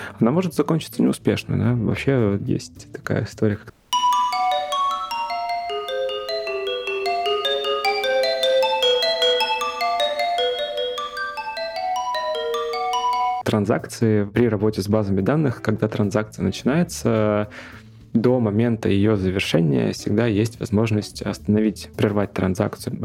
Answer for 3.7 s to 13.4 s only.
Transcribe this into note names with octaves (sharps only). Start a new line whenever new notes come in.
B5
D6
F#5
D5
C#6
E6
A#5
F5
F5
G#4
C5
G#4
E5
G4
B4
G4
F5
G#4
C#5
G#4
G5
C5
E5
C5
A5
B4
E5
B4
A5
D6
F5
D5
F5
B4
D5
B4
D6
G6
A5
E5
F#5
B5
D#5
A#4
D6
F#5
B5
F#5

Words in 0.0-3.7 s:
Она может закончиться неуспешно. Да? Вообще есть такая история, как